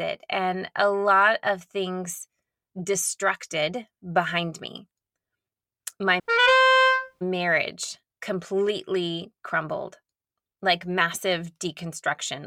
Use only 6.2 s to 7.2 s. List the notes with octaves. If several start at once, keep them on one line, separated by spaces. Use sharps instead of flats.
A#4
B4
C5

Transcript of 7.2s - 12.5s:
marriage completely crumbled, like massive deconstruction.